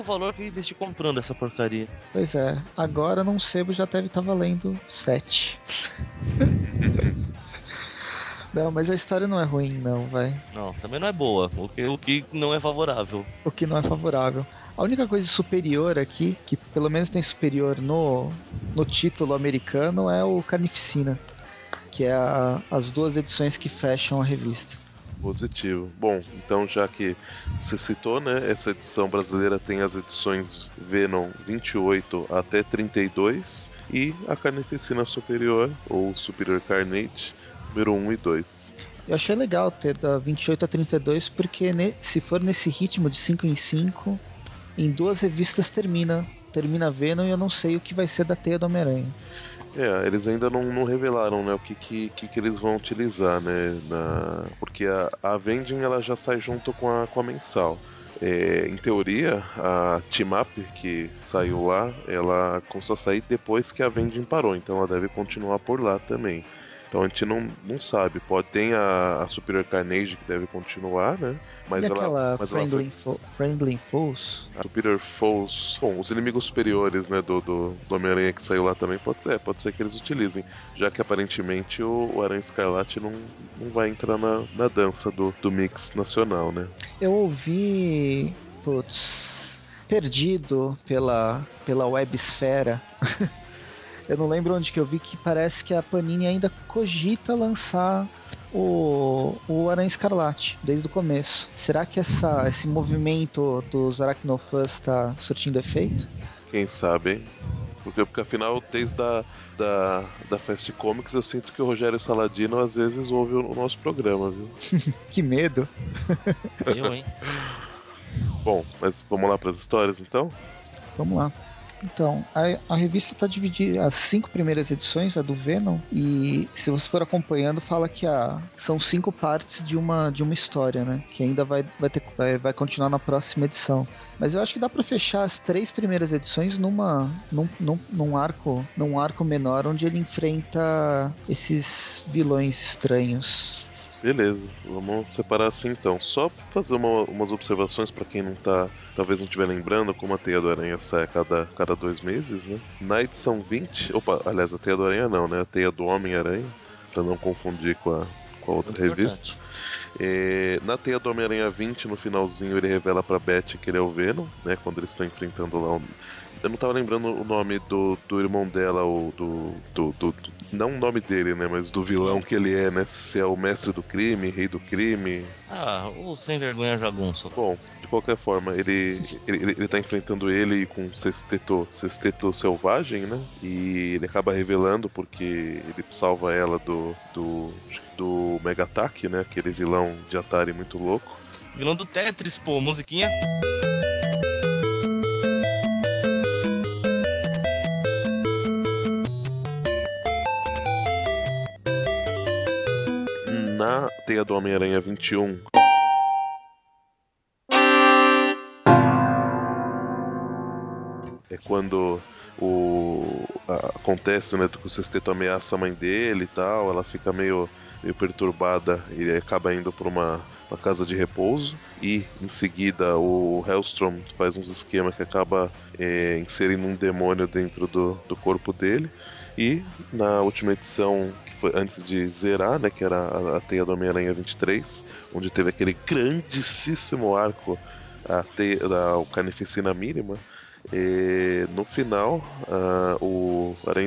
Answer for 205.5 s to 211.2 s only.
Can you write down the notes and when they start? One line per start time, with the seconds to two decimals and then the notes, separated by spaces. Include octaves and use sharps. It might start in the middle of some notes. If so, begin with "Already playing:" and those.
205.54 G5 A#5
207.51 C4 D4 G4
208.66 G#1 B2 F3 F4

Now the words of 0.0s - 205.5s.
valor que eu investi comprando essa porcaria. Pois é, agora num sebo já deve estar tá valendo 7. Não, mas a história não é ruim, não, vai. Não, também não é boa. O que, o que não é favorável. O que não é favorável. A única coisa superior aqui, que pelo menos tem superior no, no título americano, é o Carnificina, que é a, as duas edições que fecham a revista. Positivo. Bom, então já que você citou, né, essa edição brasileira tem as edições Venom 28 até 32 e a Carnificina Superior, ou Superior Carnage, número 1 e 2. Eu achei legal ter da 28 a 32, porque se for nesse ritmo de 5 em 5, em duas revistas termina. Termina Venom e eu não sei o que vai ser da teia do Homem-Aranha. É, eles ainda não, não, revelaram né, o que, que, que, eles vão utilizar, né? Na... Porque a, a Avenging ela já sai junto com a, com a mensal. É, em teoria, a Team Up que saiu lá, ela começou a sair depois que a Avenging parou, então ela deve continuar por lá também. Então a gente não, não sabe. Pode ter a, a Superior Carnage que deve continuar, né? Mas e ela, mas Friendly, ela foi... Friendly Foes? A Superior Foes. Bom, os inimigos superiores, né, do, do, do Homem-Aranha que saiu lá também, pode ser, pode ser que eles utilizem. Já que aparentemente o, o Aranha Escarlate não, não vai entrar na, na dança do, do mix nacional, né? Eu ouvi. Putz. Perdido pela, pela websfera. Eu não lembro onde que eu vi que parece que a Panini ainda cogita lançar o, o Aranha Escarlate desde o começo. Será que essa, esse movimento dos aracnofãs está surtindo efeito? Quem sabe, hein? Porque, porque afinal, desde a da, da Fast Comics, eu sinto que o Rogério Saladino às vezes ouve o nosso programa, viu? que medo! Eu, hein? Bom, mas vamos lá para as histórias então? Vamos lá. Então, a, a revista está dividida, as cinco primeiras edições, a do Venom, e se você for acompanhando, fala que a, são cinco partes de uma, de uma história, né? Que ainda vai, vai, ter, vai, vai continuar na próxima edição. Mas eu acho que dá para fechar as três primeiras edições numa, num, num, num, arco, num arco menor onde ele enfrenta esses vilões estranhos. Beleza, vamos separar assim então. Só fazer uma, umas observações para quem não tá, talvez não estiver lembrando, como a Teia do Aranha sai a cada, cada dois meses, né? Na edição 20, opa, aliás, a Teia do Aranha não, né? A Teia do Homem-Aranha, para não confundir com a, com a outra Muito revista. É, na Teia do Homem-Aranha 20, no finalzinho, ele revela pra Beth que ele é o Venom, né? Quando eles estão enfrentando lá o eu não tava lembrando o nome do, do irmão dela, ou do, do, do, Não o nome dele, né? Mas do vilão que ele é, né? Se é o mestre do crime, rei do crime. Ah, o sem vergonha jagunço. Bom, de qualquer forma, ele, ele, ele tá enfrentando ele com sexteto, sexteto selvagem, né? E ele acaba revelando porque ele salva ela do. do do Mega Attack, né? Aquele vilão de Atari muito louco. Vilão do Tetris, pô, musiquinha. Teia do Homem-Aranha 21